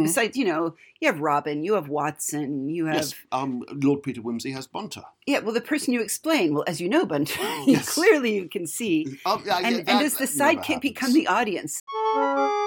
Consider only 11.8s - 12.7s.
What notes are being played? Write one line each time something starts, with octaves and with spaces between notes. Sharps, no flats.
C#6
A4
C#6
C#4
B5
G#4 D6